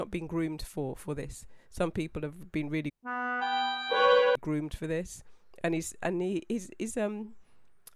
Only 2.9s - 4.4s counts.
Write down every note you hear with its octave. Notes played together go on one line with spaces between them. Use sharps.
B3
G5
B4 C#5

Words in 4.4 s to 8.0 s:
groomed for this. And he's and he he's, he's um